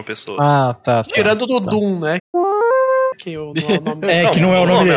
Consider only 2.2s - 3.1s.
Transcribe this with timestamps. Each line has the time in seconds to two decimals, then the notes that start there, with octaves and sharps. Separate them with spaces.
2.34 F4
2.43 G4
2.52 G#4
2.61 A#4
2.71 C5
2.87 C5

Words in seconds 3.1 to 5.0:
Que o, não é o nome É, que não é o nome dele.